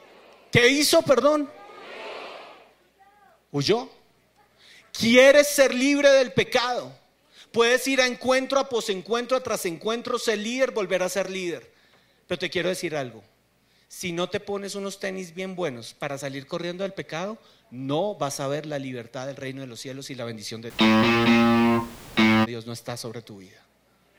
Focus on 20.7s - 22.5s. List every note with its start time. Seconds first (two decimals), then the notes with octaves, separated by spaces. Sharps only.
20.81 A2
21.03 A#2
21.26 A#2
22.18 A2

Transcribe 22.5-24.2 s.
Dios no está sobre tu vida.